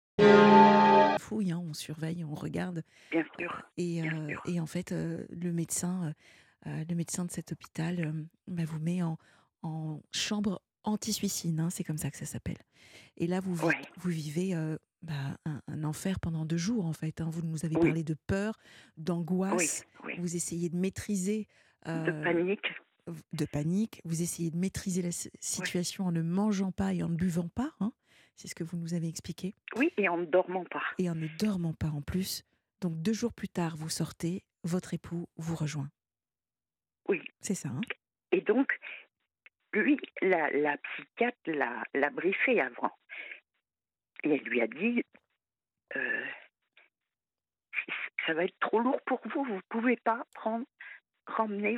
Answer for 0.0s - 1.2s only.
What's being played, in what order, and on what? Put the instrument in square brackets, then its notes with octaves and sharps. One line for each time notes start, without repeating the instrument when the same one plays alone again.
[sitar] D3 F3 [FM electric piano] G#3 [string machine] G4 D#5 G#5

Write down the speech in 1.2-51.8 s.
fouille, hein, on surveille, on regarde. Bien sûr. Et, euh, et en fait, euh, le médecin, le médecin de cet hôpital bah, vous met en, en chambre anti-suicide, hein, c'est comme ça que ça s'appelle. Et là, vous, vous vivez bah, un, enfer pendant deux jours, en fait. Hein. Vous nous avez parlé de peur, d'angoisse. Vous essayez de maîtriser. de euh, panique. De panique. Vous essayez de maîtriser la situation en ne mangeant pas et en ne buvant pas. Hein. C'est ce que vous nous avez expliqué. Oui, et en ne dormant pas. Et en ne dormant pas en plus. Donc deux jours plus tard, vous sortez, votre époux vous rejoint. Oui. C'est ça. Hein et donc, lui, la, la psychiatre l'a briefé avant. Et elle lui a dit euh, Ça va être trop lourd pour vous, vous ne pouvez pas prendre, ramener